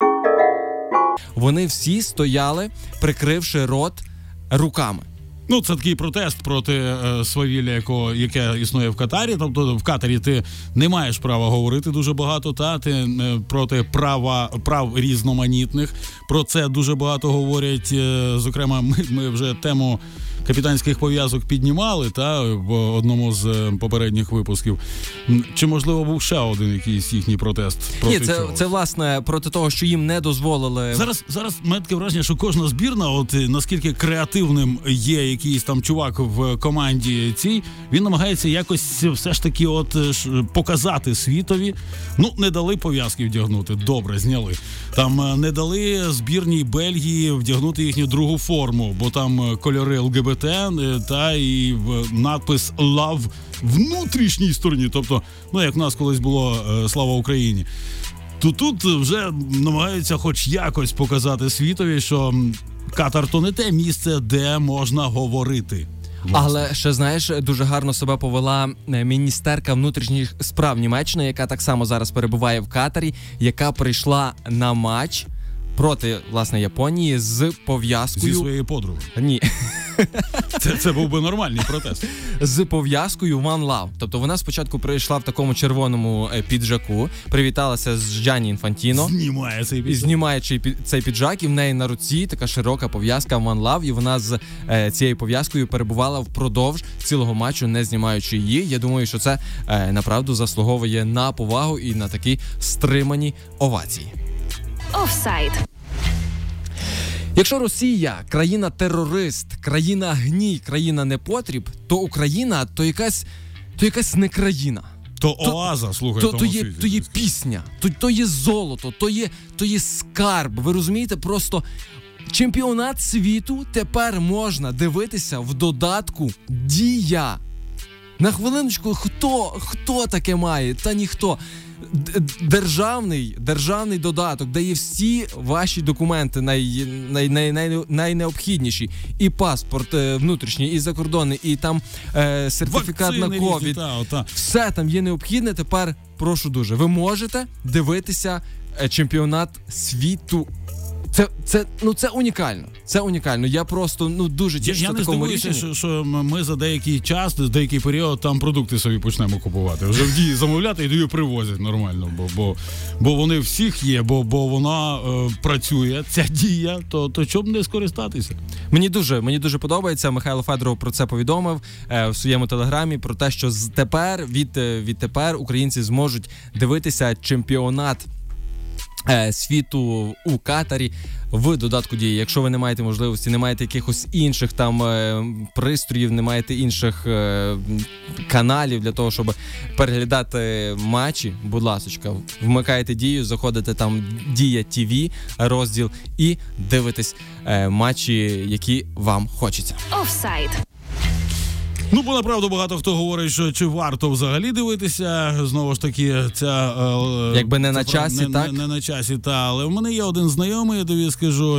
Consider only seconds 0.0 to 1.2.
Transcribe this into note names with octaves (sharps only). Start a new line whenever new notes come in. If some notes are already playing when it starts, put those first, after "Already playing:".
C#4 E4 G#4 C#6
A4 A#4 D5 D#5 F5
F4 D#5 F5 F#5
F4 F#4 C5 G#5 C#6